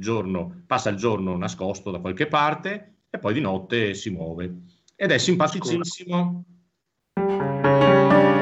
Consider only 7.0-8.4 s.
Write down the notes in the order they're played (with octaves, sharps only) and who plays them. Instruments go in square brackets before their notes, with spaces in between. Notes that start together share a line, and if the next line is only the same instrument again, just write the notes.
[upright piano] G3
C#3
C#3 C#4
C#4
G3
G3 D4